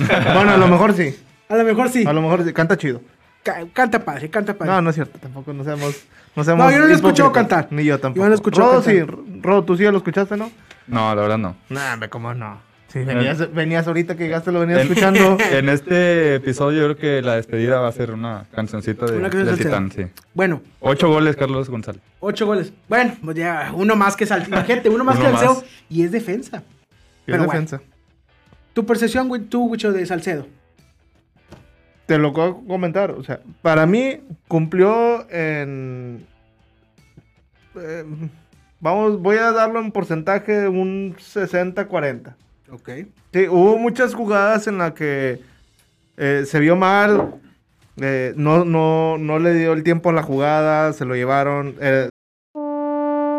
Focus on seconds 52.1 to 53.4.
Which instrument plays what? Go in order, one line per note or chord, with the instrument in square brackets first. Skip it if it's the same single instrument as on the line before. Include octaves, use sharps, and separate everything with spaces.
[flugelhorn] D4